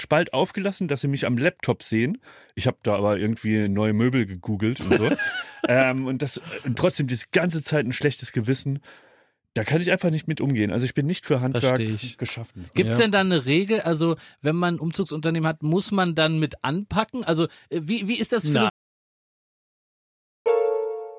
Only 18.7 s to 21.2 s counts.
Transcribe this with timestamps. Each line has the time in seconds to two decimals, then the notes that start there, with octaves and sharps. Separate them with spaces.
20.46 A4 A#4 C#5 F5